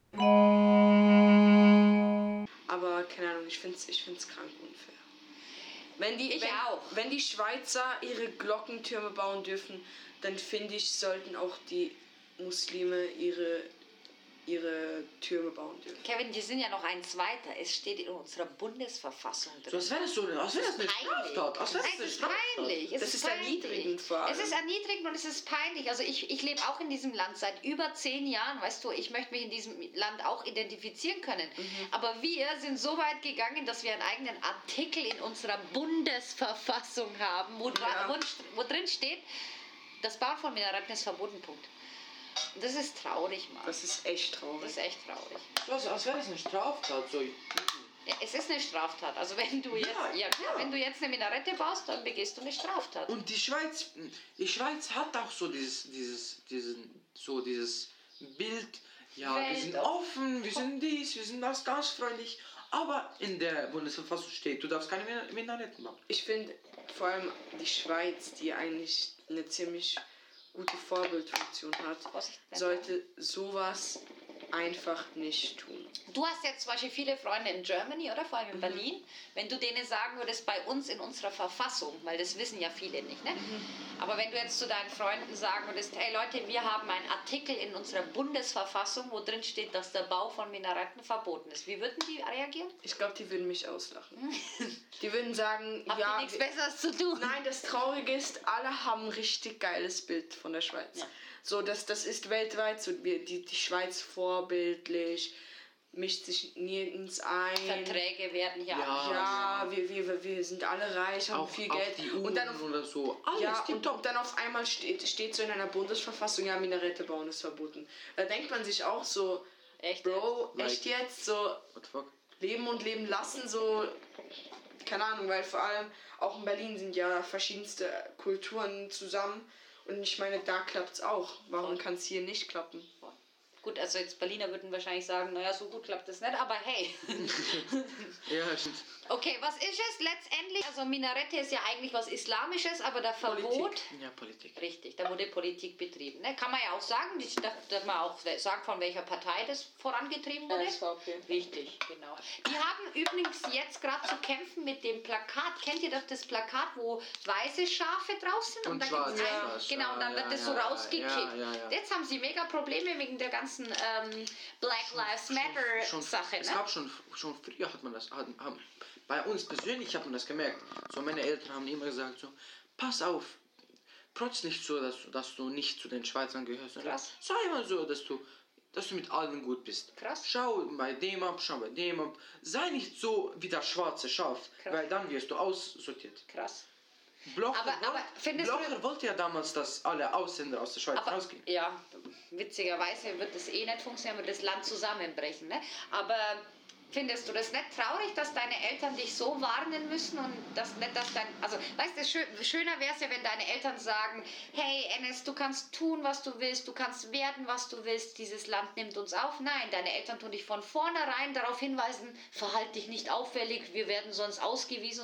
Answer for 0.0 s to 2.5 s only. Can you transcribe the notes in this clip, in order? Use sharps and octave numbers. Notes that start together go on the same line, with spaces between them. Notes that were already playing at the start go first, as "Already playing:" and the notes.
G#3 D#5 F#5 B5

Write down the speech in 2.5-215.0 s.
Aber keine Ahnung, ich finde es ich find's krank unfair. Wenn die, Ich wenn, auch. wenn die Schweizer ihre Glockentürme bauen dürfen, dann finde ich, sollten auch die Muslime ihre, ihre Türme bauen dürfen. Kevin, die sind ja noch ein zweiter. Es steht in unserer Bundesverfassung drin. So, als wäre das so, als wäre das eine Straftat. Als wäre Nein, das eine es ist Straftat. peinlich. Es Das ist peinlich. erniedrigend vor allem. Es ist erniedrigend und es ist peinlich. Also ich, ich lebe auch in diesem Land seit über zehn Jahren. Weißt du, ich möchte mich in diesem Land auch identifizieren können. Mhm. Aber wir sind so weit gegangen, dass wir einen eigenen Artikel in unserer Bundesverfassung haben, wo, Ja. wo, wo drin steht, das Bauen von Minaretten ist verboten. Punkt. Das ist traurig, Mann. Das ist echt Das traurig. ist echt traurig. Was, als wäre das eine Straftat. So. Ja, es ist eine Straftat. Also wenn du jetzt, Ja, ja, klar, ja. wenn du jetzt eine Minarette baust, dann begehst du eine Straftat. Und die Schweiz, die Schweiz hat auch so dieses, dieses, diesen, so dieses Bild, ja, wir Welt- sind offen, wir sind dies, wir sind das, gastfreundlich. Aber in der Bundesverfassung steht, du darfst keine Min- Minaretten bauen. Ich finde vor allem die Schweiz, die eigentlich eine ziemlich gute Vorbildfunktion hat, sollte sowas einfach nicht tun. Du hast jetzt zum Beispiel viele Freunde in Germany, oder? Vor allem Mhm. in Berlin. Wenn du denen sagen würdest, bei uns in unserer Verfassung, weil das wissen ja viele nicht, ne? Mhm. Aber wenn du jetzt zu deinen Freunden sagen würdest, hey Leute, wir haben einen Artikel in unserer Bundesverfassung, wo drin steht, dass der Bau von Minaretten verboten ist. Wie würden die reagieren? Ich glaube, die würden mich auslachen. die würden sagen, Habt ja, nichts Besseres zu tun? Nein, das Traurige ist, alle haben ein richtig geiles Bild von der Schweiz. Ja. So, das, das ist weltweit so. Wir, die, die Schweiz vorbildlich, mischt sich nirgends ein. Verträge werden hier Ja. abgeschlossen. Ja, wir, wir, wir sind alle reich, haben Auch, viel auch Geld. die und dann Uhren auf, oder so. Alles ja, und tipptopp. dann auf einmal steht, steht so in einer Bundesverfassung, ja, Minarette bauen ist verboten. Da denkt man sich auch so, Echt? Bro, Like- echt jetzt? So, What the fuck? leben und leben lassen, so, keine Ahnung, weil vor allem auch in Berlin sind ja verschiedenste Kulturen zusammen und ich meine, da klappt's auch. Warum kann es hier nicht klappen? Gut, also jetzt Berliner würden wahrscheinlich sagen, naja, so gut klappt das nicht, aber hey. Ja, stimmt. Okay, was ist es letztendlich? Also Minarette ist ja eigentlich was Islamisches, aber der Verbot... Ja, Politik. Richtig, da wurde Politik betrieben. Ne? Kann man ja auch sagen, darf, darf man auch sagen, von welcher Partei das vorangetrieben wurde? SVP. Richtig, genau. Die haben übrigens jetzt gerade zu kämpfen mit dem Plakat. Kennt ihr doch das Plakat, wo weiße Schafe drauf sind? Und dann gibt's schwarze ein, Schafe. Genau, und dann Ja, wird das ja, so ja, rausgekickt. ja, ja, ja. Jetzt haben sie mega Probleme wegen der ganzen ähm, Black Lives Matter schon, Sache. Es Ne? gab schon, schon früher hat man das, hat, haben, bei uns persönlich hat man das gemerkt. So meine Eltern haben immer gesagt so, pass auf, protz nicht so, dass, du- dass du nicht zu den Schweizern gehörst. Krass. Sei immer so, dass du, dass du mit allen gut bist. Krass. Schau bei dem ab, schau bei dem ab. Sei nicht so wie das schwarze Schaf, Krass. weil dann wirst du aussortiert. Krass. Blocher, Aber- aber wollt- findest du- Blocher wollte ja damals, dass alle Ausländer aus der Schweiz Aber, rausgehen. ja, witzigerweise wird das eh nicht funktionieren, wird das Land zusammenbrechen. Ne? Aber findest du das nicht traurig, dass deine Eltern dich so warnen müssen und das nicht, dass dein, also weißt du, schö schöner wäre es ja, wenn deine Eltern sagen, hey Enes, du kannst tun, was du willst, du kannst werden, was du willst, dieses Land nimmt uns auf. Nein, deine Eltern tun dich von vornherein darauf hinweisen, verhalt dich nicht auffällig, wir werden sonst ausgewiesen.